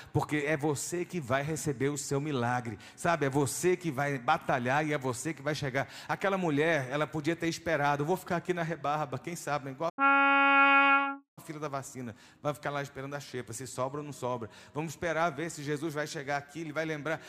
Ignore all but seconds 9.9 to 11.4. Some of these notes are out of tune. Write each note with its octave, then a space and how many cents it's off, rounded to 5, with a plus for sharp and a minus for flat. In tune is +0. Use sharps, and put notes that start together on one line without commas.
C#4 +0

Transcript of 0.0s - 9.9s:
porque é você que vai receber o seu milagre. Sabe, é você que vai batalhar e é você que vai chegar. Aquela mulher mulher, ela podia ter esperado, vou ficar aqui na rebarba, quem sabe, igual